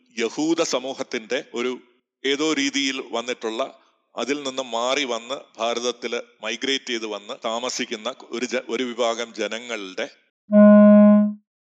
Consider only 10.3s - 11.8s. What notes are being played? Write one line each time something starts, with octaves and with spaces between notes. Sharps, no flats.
G#3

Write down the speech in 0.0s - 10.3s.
യഹൂദ സമൂഹത്തിന്റെ ഒരു ഏതോ രീതിയിൽ വന്നിട്ടുള്ള അതിൽ നിന്ന് മാറി വന്ന് ഭാരതത്തിൽ മൈഗ്രേറ്റ് ചെയ്ത് വന്ന് താമസിക്കുന്ന ഒരു ഒരു വിഭാഗം ജനങ്ങളുടെ